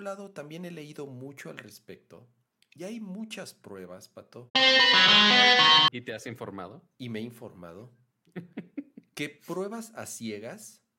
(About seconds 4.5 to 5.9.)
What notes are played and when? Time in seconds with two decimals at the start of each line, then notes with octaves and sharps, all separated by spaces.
4.55 C4
4.80 B4
4.94 F#3
5.08 G#3
5.30 B3
5.59 D#3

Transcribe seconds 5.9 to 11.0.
¿Y te has informado? Y me he informado. que pruebas a ciegas,